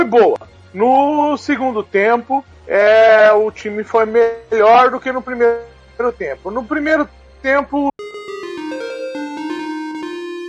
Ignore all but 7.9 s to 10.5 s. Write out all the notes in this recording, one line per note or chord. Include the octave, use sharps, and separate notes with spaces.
G#4
G#4
G4
F4
D#4
C5
A#4
C5
D4
D#4
F4
D#4
D#4
F4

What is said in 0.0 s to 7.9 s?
boa. No segundo tempo, é, o time foi melhor do que no primeiro tempo. No primeiro tempo